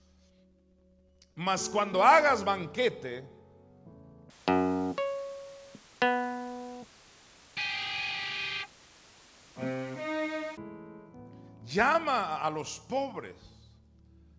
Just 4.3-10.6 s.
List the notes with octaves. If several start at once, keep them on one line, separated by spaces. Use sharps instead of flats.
F#2
C#5
B3
G4 G#4
C3
D#4